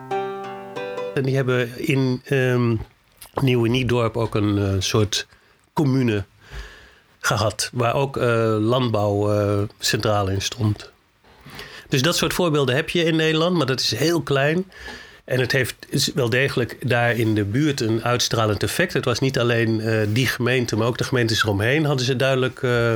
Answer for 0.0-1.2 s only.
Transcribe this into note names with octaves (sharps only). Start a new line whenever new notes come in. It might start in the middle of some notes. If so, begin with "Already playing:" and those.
Already playing: C3
G3 G4
B2
G3 B4
B4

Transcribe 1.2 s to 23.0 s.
En die hebben in um, Nieuwe Niedorp ook een uh, soort commune gehad. Waar ook uh, landbouw uh, centraal in stond. Dus dat soort voorbeelden heb je in Nederland. Maar dat is heel klein. En het heeft wel degelijk daar in de buurt een uitstralend effect. Het was niet alleen die gemeente, maar ook de gemeentes eromheen hadden ze duidelijk